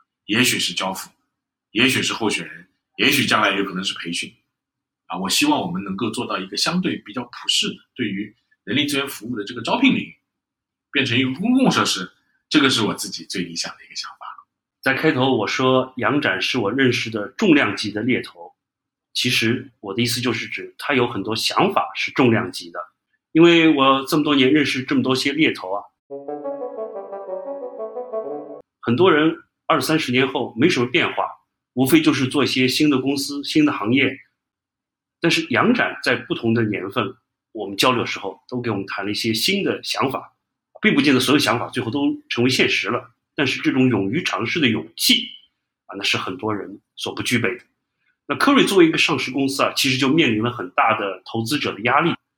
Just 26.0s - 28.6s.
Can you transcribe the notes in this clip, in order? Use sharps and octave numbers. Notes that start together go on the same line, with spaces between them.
C#3
D3
C#4
B3
A3
G3
G3
F#3
C#4
B3
A3
B3
A3
C#3
D3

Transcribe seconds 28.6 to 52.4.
很多人二三十年后没什么变化，无非就是做一些新的公司、新的行业。但是杨展在不同的年份，我们交流时候都给我们谈了一些新的想法，并不见得所有想法最后都成为现实了。但是这种勇于尝试的勇气。啊，那是很多人所不具备的。那科瑞作为一个上市公司啊，其实就面临了很大的投资者的压力，